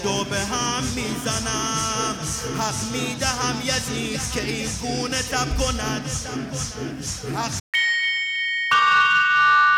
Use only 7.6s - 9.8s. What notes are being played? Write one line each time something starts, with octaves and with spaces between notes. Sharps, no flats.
A#6 C#7 G7
C#6 D6 F#6 G6 F7 G7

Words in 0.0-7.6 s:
و به هم می‌زنم. حق می‌دهم یزید که این گونه تب کند. حق